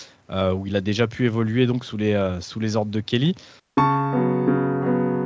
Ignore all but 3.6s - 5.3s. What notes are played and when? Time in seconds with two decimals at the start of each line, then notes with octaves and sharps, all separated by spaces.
3.77 C#3 A5 C#6
4.13 F#3 B3
4.48 C#3
4.82 F#3 B3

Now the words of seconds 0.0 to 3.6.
où il a déjà pu évoluer donc sous les, sous les ordres de Kelly.